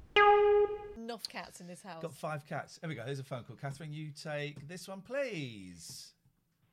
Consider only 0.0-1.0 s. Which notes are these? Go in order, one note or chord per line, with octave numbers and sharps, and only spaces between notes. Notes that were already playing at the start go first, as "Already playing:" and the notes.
G#4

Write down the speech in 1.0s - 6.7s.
enough cats in this house. Got five cats. There we go. There's a phone call. Catherine, you take this one, please.